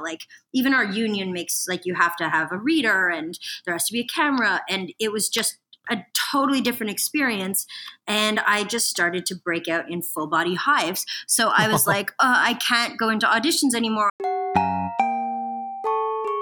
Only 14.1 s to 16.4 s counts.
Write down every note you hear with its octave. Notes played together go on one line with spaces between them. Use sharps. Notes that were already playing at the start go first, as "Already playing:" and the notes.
G4 F#5
F#2 F5 G#5 A#5
A#3 G5
A4 A5 C#6
G#4 C#6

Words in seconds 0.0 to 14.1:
Like even our union makes like you have to have a reader and there has to be a camera, and it was just a totally different experience. And I just started to break out in full body hives. So I was like, uh, I can't go into auditions anymore.